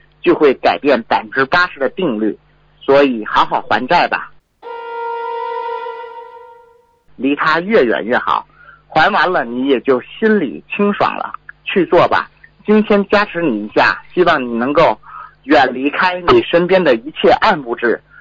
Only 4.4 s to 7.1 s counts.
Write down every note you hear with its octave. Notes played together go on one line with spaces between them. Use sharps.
A#4 B4